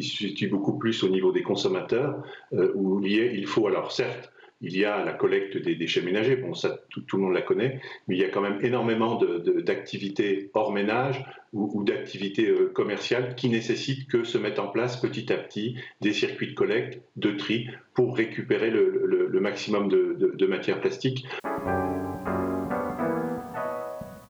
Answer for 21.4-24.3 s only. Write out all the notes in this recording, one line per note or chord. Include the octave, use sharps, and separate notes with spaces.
G3 C#4 D4 E4 G#4 A4
F#2 D3 G4 G5 G#5
F#2 G3 A#3 F4 F#4 G#4
G3 B3 D4 C5 C#5 F5
E3 G3 A#3 B3 E4
B4 C#5 D#5 E5 F#5 A5